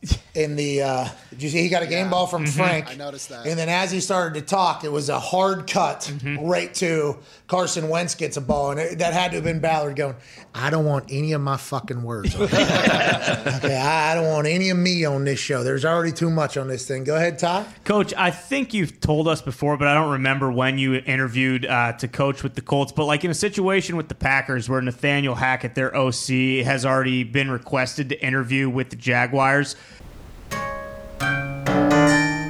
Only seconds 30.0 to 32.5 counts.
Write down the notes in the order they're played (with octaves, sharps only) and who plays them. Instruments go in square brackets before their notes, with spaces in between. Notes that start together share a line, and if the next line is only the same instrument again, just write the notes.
[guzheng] G#3 C#5
C#3 G5
[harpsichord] B1 [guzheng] D3
[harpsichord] D3 [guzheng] D#3
[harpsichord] G5 A5 A#5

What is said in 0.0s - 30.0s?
in the. Uh, did you see? He got a game ball from Frank. I noticed that. And then as he started to talk, it was a hard cut right to Carson Wentz gets a ball, and it, that had to have been Ballard going. I don't want any of my fucking words. Okay, okay I, I don't want any of me on this show. There's already too much on this thing. Go ahead, Ty. Coach, I think you've told us before, but I don't remember when you interviewed uh, to coach with the Colts. But like in a situation with the Packers where Nathaniel Hackett, their OC, has already been requested to interview with the Jaguars.